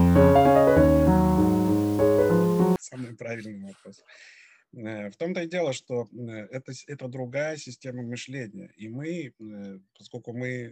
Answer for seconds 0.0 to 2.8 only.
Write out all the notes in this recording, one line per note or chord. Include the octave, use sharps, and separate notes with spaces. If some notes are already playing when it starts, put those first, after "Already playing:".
Already playing: F2
C#3 C#5
F5
C#4
D#5
B4
D#2 C#5
F#3
G#2
G#2
G#3 C#5
B4
F3
F#3 F#4